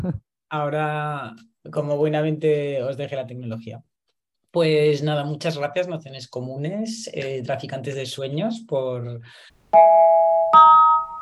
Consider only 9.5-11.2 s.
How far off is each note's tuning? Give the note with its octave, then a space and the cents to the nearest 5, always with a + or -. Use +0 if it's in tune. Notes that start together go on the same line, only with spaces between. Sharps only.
E5 +0 G#5 +0
A#5 +0 D#6 +35